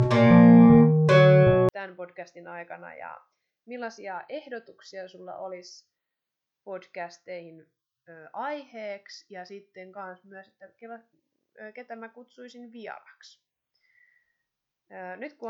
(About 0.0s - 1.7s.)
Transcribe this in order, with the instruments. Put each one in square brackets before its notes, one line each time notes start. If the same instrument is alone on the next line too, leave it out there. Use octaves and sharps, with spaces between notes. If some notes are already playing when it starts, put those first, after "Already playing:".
Already playing: [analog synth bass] B2
[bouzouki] A#2 A#3
[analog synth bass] F3
D#3
[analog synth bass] D3 [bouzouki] F#3
[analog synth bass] B2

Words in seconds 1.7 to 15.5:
tämän podcastin aikana, ja millaisia ehdotuksia sulla olisi podcasteihin aiheeksi, ja sitten myös, että ketä mä kutsuisin vieraksi. Nyt kun